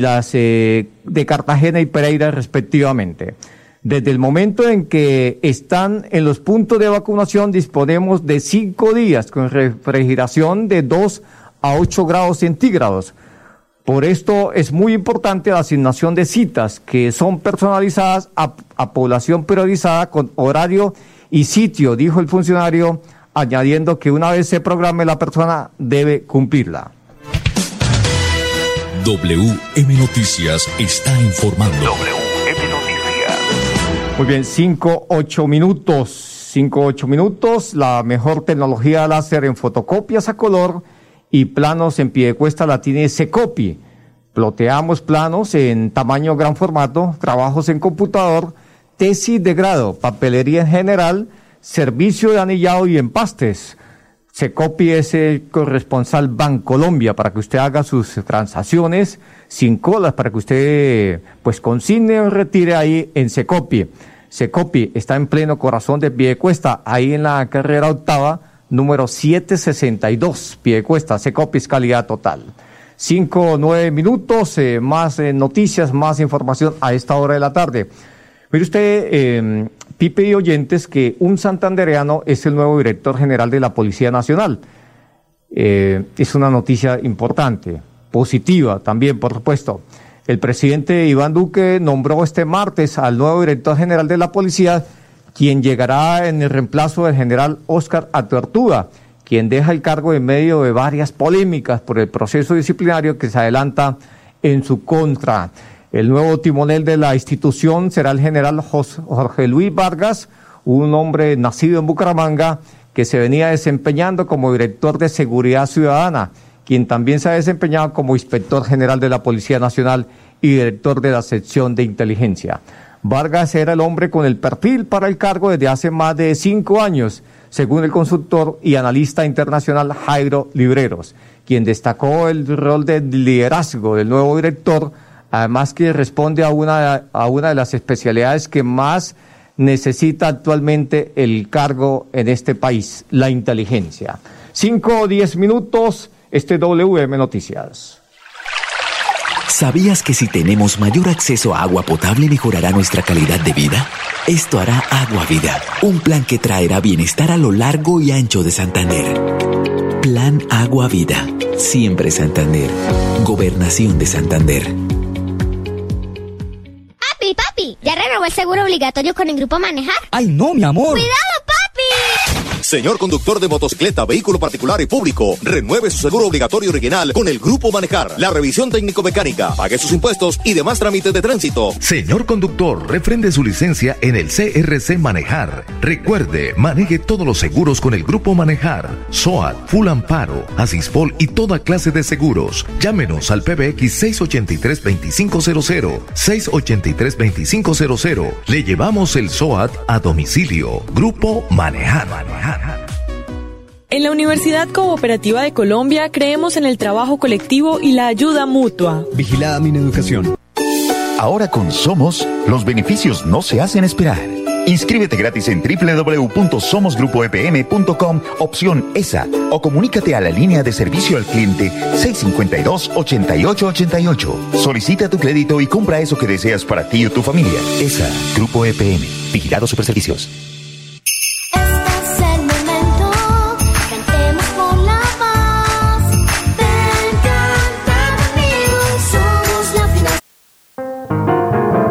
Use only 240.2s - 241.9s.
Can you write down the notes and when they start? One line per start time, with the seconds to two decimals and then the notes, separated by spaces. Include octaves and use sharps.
240.78 C4
241.10 G#2 D#3 A#4
241.27 F4 F#4 A#4 C5 F5 F#5
241.53 G#3 A#3 F4 F#4
241.72 F3 G3 A3 C4 E4 F4